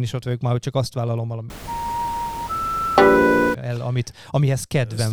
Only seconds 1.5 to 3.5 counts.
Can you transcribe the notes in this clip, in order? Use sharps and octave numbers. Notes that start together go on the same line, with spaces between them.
A#5
E6
A#1 G3 B4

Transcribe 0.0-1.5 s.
is ott vagyok már, hogy csak azt vállalom